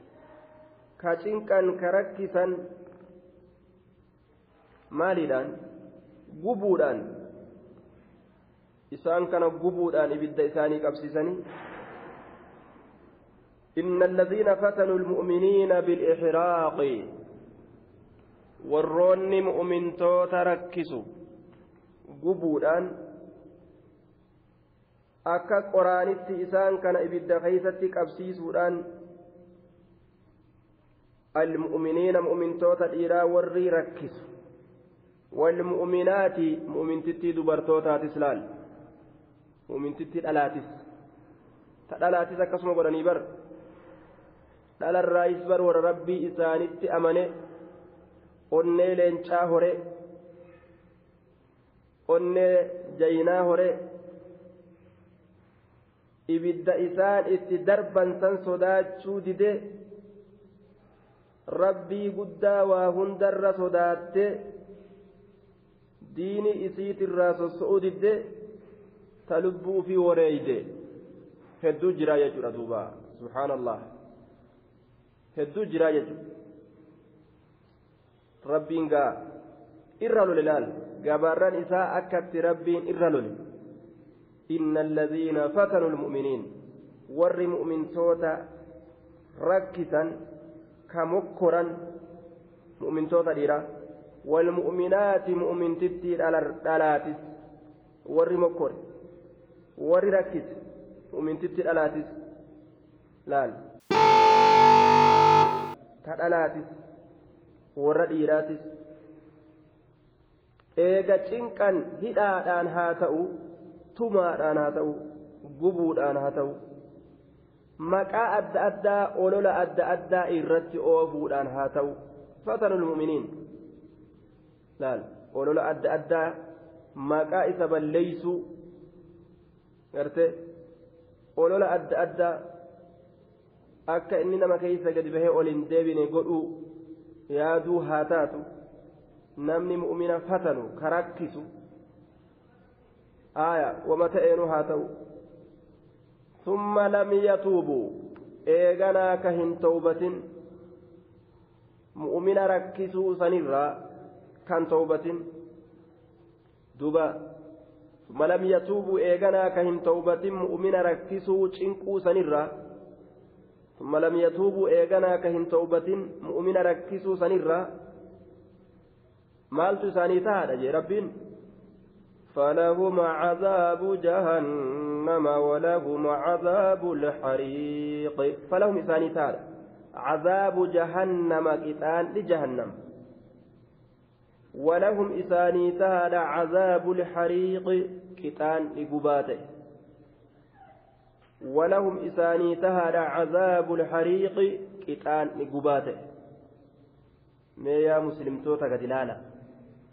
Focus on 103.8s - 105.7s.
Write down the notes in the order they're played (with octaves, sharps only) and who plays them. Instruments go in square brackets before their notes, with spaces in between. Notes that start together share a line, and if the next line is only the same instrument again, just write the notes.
[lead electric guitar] G4 A4